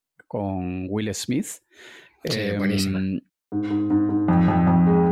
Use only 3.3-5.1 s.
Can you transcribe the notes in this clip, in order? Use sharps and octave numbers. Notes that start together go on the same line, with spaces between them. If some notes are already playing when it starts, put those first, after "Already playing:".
G#2
G#2
G#2
G#2
F2
F2
F2
G#3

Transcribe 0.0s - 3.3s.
con Will Smith. Sí, buenísima.